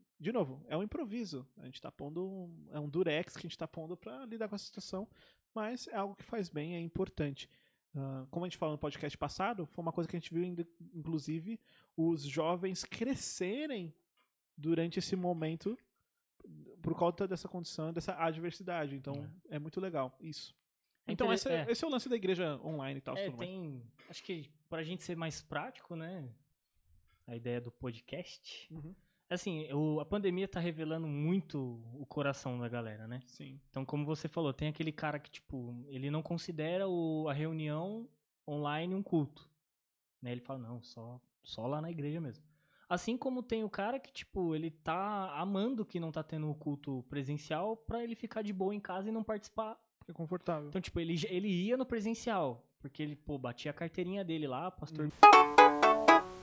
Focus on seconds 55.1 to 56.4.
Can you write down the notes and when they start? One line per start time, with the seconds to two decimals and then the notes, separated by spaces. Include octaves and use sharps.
55.23 G#4
55.33 D3 F#4 A4
55.58 D3 G#4 B4
55.83 A3 F#4 A4
56.08 F#3 E4 G#4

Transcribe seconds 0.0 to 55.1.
de novo, é um improviso. A gente está pondo. Um, é um durex que a gente está pondo para lidar com essa situação, mas é algo que faz bem, é importante. Como a gente falou no podcast passado, foi uma coisa que a gente viu, inclusive, os jovens crescerem durante esse momento por conta dessa condição, dessa adversidade. Então, é, muito legal isso. É Então, esse é, é. esse é o lance da igreja online e tal. É, tem. Acho que pra gente ser mais prático, né? A ideia do podcast. Uhum. Assim, o- a pandemia tá revelando muito o coração da galera, né? Sim. Então, como você falou, tem aquele cara que, tipo, ele não considera o- a reunião online um culto. Né? Ele fala, não, só, só lá na igreja mesmo. Assim como tem o cara que, tipo, ele tá amando que não tá tendo o culto presencial pra ele ficar de boa em casa e não participar Fica confortável. então, tipo, ele, ele ia no presencial, porque ele, pô, batia a carteirinha dele lá, o pastor Hum.